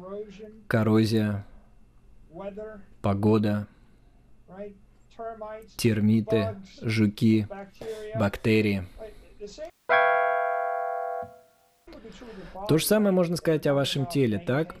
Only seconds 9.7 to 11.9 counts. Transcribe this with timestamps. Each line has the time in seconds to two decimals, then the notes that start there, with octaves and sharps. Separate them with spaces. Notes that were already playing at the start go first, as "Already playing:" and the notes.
9.89 B4 E5 F5 G5 C#6 G#6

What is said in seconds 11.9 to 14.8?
То же самое можно сказать о вашем теле, так?